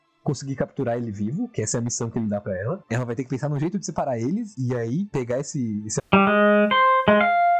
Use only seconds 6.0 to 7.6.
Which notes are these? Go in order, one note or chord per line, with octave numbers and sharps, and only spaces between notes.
G3
G#3
C5
G#3
F5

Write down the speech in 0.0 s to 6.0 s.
conseguir capturar ele vivo, que essa é a missão que ele dá para ela. Ela vai ter que pensar num jeito de separar eles e aí pegar esse, esse